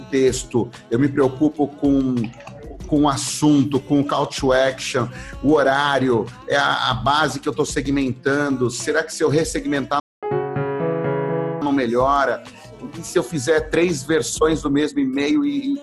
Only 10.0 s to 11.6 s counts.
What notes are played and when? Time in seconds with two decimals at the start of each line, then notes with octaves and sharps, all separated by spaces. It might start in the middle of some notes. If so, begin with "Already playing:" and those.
10.23 G#4
10.31 C#3 F#4
10.56 C#3
10.80 E3
11.04 C#3
11.28 E3